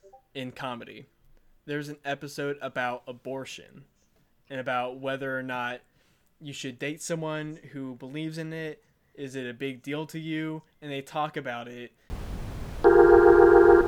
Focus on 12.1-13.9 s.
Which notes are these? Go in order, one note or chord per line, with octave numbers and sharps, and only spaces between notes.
F4 G4 G#4 A#4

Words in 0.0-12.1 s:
in comedy. There's an episode about abortion and about whether or not you should date someone who believes in it. Is it a big deal to you? And they talk about it